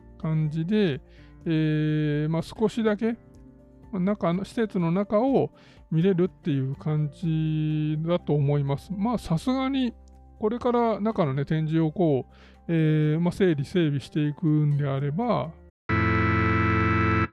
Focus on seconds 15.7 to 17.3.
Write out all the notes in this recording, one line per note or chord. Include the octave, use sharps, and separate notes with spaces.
F2 A2 E4